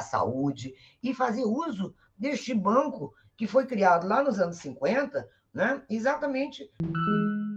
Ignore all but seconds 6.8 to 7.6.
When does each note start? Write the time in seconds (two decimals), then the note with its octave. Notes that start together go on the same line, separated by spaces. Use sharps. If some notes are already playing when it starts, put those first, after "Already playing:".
Already playing: E3
6.95 E6 F#6
7.07 G#3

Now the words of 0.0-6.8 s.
saúde, e fazer uso deste banco que foi criado lá nos anos 50, né, exatamente